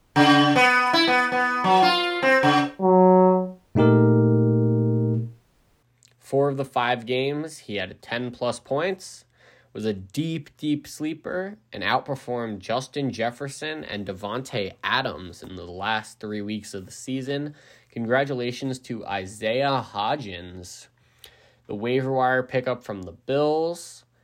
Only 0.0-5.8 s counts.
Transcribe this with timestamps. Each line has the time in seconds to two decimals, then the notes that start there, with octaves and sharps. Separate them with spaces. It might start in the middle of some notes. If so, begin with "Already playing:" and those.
0.16 C#3
0.56 B3
0.93 E4
1.07 B3
1.32 B3
1.64 F#3
1.82 F4
2.22 C4
2.43 C#3
2.82 F#3
3.75 A#2 A3 D#4 G4 A#4